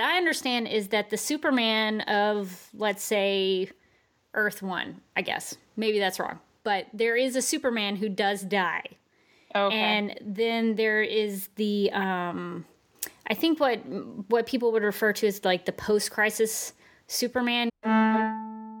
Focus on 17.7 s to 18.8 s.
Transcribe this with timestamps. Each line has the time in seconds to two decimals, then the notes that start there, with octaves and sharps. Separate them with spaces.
17.85 A3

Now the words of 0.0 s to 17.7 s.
I understand is that the Superman of, let's say, Earth One, I guess. Maybe that's wrong. But there is a Superman who does die. okay. And then there is the um I think what what people would refer to as like the post crisis Superman.